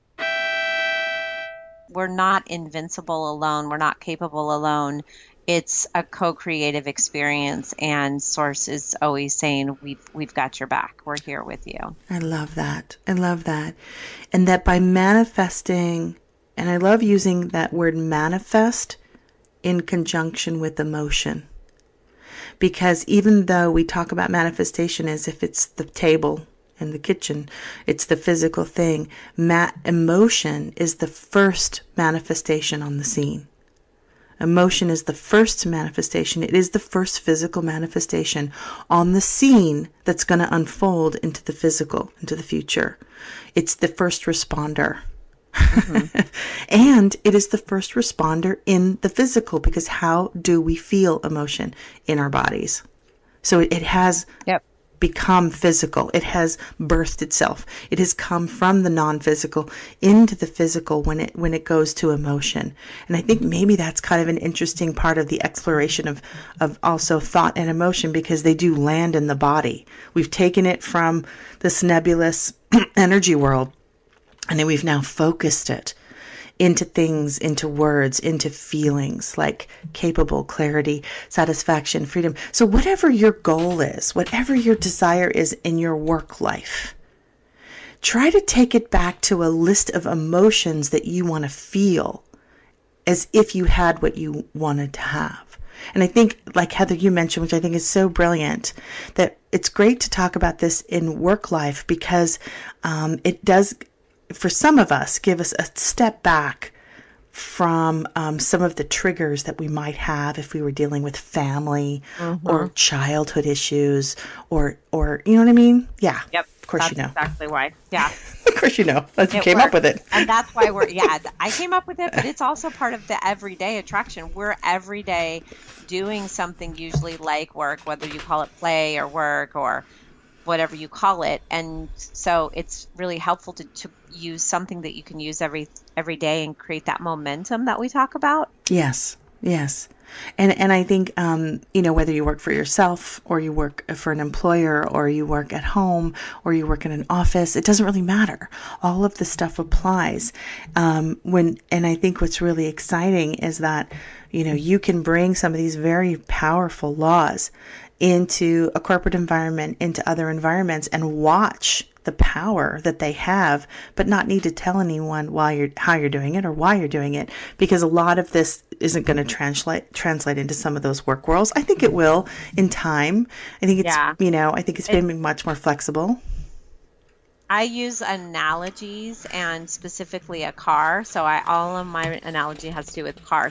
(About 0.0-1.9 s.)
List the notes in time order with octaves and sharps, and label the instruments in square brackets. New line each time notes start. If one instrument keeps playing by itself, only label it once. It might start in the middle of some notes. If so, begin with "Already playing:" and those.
[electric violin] E5 G5